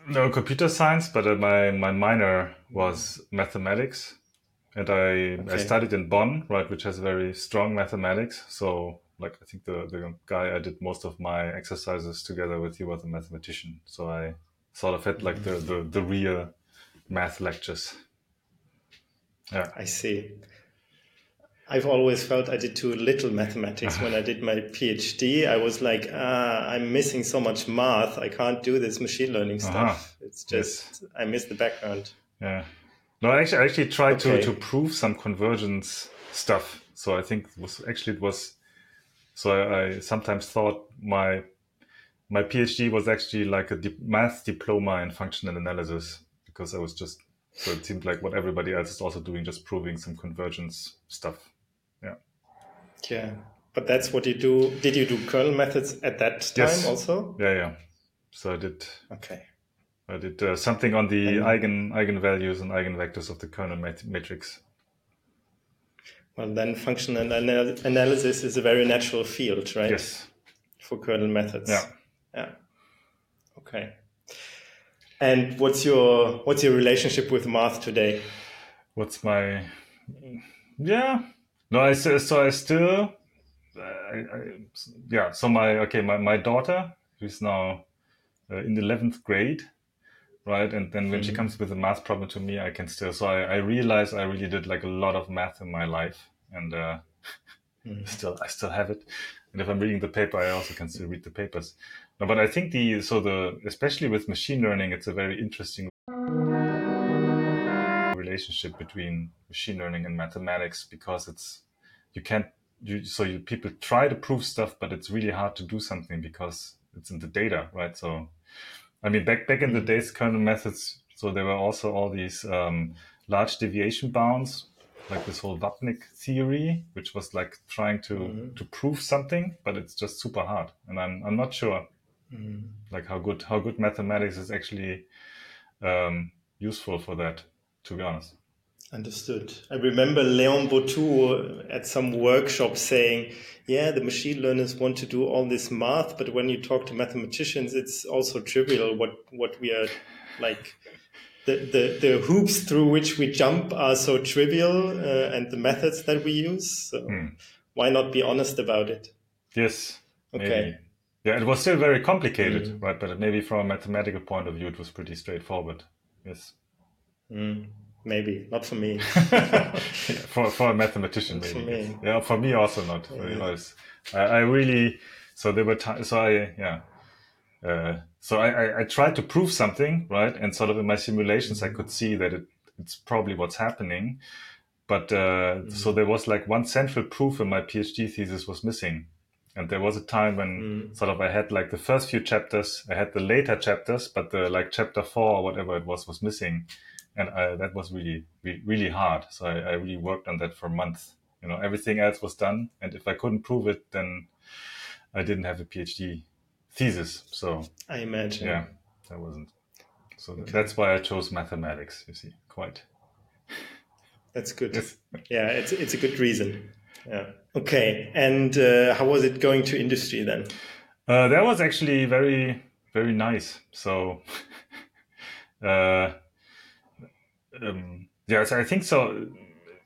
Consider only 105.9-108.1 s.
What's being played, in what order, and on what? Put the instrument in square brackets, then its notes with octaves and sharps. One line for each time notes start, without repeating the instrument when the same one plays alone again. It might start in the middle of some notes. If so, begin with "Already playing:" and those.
[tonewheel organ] B3
D#3
[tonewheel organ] D#4 [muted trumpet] F#4
[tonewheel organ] G3
B3
D#3
D#4
G3
[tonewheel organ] E4 [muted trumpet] F4
[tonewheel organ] G3